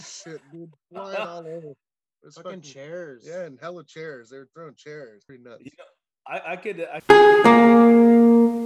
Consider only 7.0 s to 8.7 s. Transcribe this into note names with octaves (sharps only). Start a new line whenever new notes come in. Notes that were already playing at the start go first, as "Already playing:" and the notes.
G#4
A#3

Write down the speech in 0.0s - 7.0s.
shit, dude, flying all over. It was Fucking chairs. Yeah, and hella chairs. They were throwing chairs. Pretty nuts. You know, I, I could I